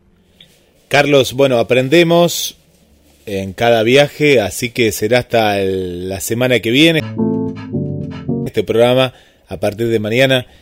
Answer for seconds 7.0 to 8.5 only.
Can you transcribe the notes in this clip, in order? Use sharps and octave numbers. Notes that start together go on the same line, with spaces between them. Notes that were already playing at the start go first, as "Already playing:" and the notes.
Already playing: A2
E3 A3 C4 F4
G#1
G2 D3 F#3 A3
F1
C#3 F#3 A#3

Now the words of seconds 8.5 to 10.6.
Este programa, a partir de mañana,